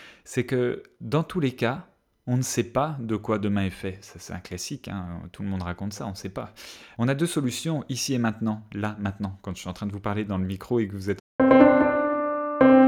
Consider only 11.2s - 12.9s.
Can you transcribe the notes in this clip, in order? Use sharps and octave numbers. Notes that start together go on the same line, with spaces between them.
C4
C4
D4
D4
C4